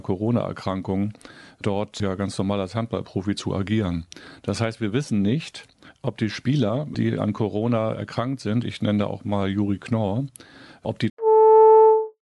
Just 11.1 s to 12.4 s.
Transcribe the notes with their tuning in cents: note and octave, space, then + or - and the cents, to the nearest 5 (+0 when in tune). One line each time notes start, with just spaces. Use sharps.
A4 -5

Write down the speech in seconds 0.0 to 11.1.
Corona-Erkrankung, dort ja ganz normal als Handballprofi zu agieren. Das heißt, wir wissen nicht, ob die Spieler, die an Corona erkrankt sind, ich nenne da auch mal Juri Knorr, ob die